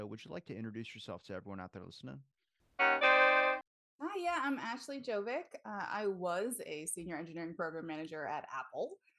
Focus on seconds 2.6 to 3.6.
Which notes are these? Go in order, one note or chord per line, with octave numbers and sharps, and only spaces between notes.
D#2 C#4 F#5
C4 D#4 C5 D5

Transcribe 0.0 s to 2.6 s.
Would you like to introduce yourself to everyone out there listening?